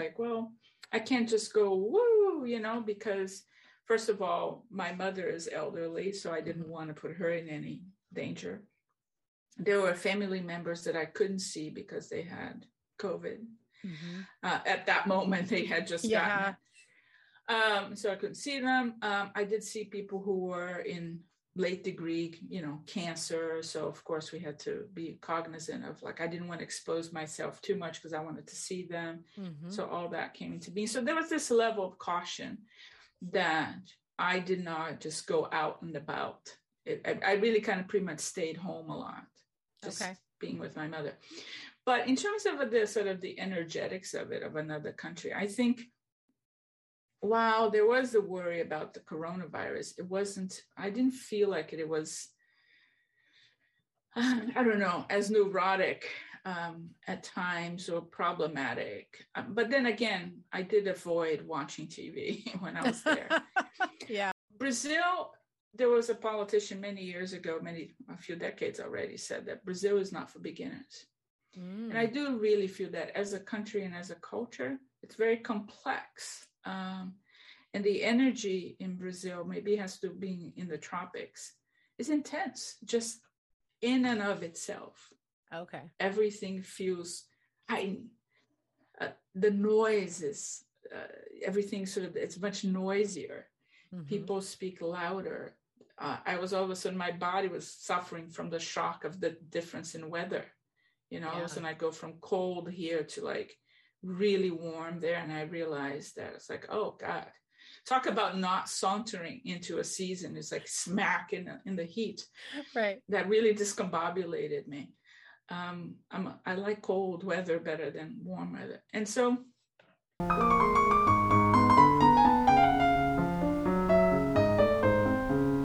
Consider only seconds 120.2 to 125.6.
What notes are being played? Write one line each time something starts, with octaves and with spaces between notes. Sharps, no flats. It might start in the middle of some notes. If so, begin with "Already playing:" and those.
Already playing: F3
D#6
A#3 D6
C#6
G#3 C6
C#6
G#3
D6
G#2 C#6
G#2 C#6
B3 C6
C6
D3 B5
B3 A#5
G#5
B3 A5
C#3 G5
F5
F#5
C#3
F5
C#3
F3
D4
F#3
F#3 E5
C#3
G#2 D#5
A3 D5
G#2 C5
C4
C#3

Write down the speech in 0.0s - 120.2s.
like, well, I can't just go woo, you know, because first of all, my mother is elderly, so I didn't want to put her in any danger. There were family members that I couldn't see because they had COVID. Uh, at that moment, they had just gotten Yeah. it. Um, so I couldn't see them. Um, I did see people who were in late degree, you know, cancer. So of course we had to be cognizant of like I didn't want to expose myself too much because I wanted to see them. Mhm. So all that came into being. So there was this level of caution that I did not just go out and about. It, I, I really kind of pretty much stayed home a lot, just Okay. being with my mother. But in terms of the sort of the energetics of it, of another country, I think while there was the worry about the coronavirus, it wasn't, I didn't feel like it, it was, I don't know, as neurotic um, at times or problematic. Um, but then again, I did avoid watching TV when I was there. yeah. Brazil, there was a politician many years ago, many, a few decades already, said that Brazil is not for beginners. Mm. And I do really feel that as a country and as a culture, it's very complex. Um, and the energy in Brazil, maybe has to being in the tropics, is intense, just in and of itself. Okay. Everything feels, I, uh, the noise is, uh, everything sort of, it's much noisier. Mhm. People speak louder. Uh, I was all of a sudden, my body was suffering from the shock of the difference in weather. You know, all of a sudden I go from cold here to like really warm there. And I realized that it's like, oh God, talk about not sauntering into a season. It's like smack in the, in the heat Right. that really discombobulated me. Um, I like cold weather better than warm weather, and so